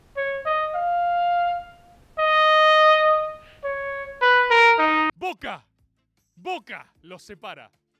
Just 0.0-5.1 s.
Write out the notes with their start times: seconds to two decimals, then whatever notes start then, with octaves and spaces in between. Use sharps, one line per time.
0.17 C#5
0.46 D#5
0.75 F5
2.19 D#5
3.64 C#5
4.22 B4
4.51 A#4
4.79 D#4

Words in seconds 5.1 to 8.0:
Boca. Boca los separa.